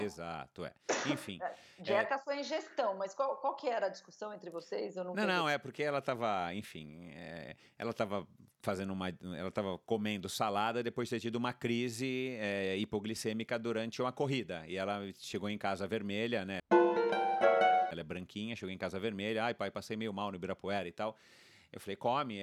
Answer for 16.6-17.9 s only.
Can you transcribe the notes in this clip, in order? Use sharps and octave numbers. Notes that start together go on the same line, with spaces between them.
F4 B4 A5
A#4
G5
A#4 C#5 E5 F#5
F#5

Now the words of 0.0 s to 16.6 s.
Exato, é. Enfim. É, dieta é sua ingestão, mas qual, qual que era a discussão entre vocês? Eu não. Não, não, é porque ela estava, enfim, é, ela estava fazendo uma, ela estava comendo salada depois de ter tido uma crise é, hipoglicêmica durante uma corrida e ela chegou em casa vermelha, né?